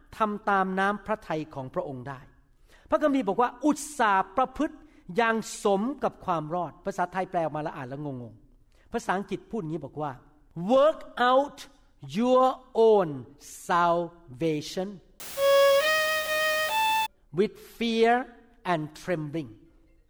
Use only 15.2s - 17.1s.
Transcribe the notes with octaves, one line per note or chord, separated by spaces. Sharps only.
C#5
D#5
D#5
A5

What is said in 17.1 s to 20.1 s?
with fear and trembling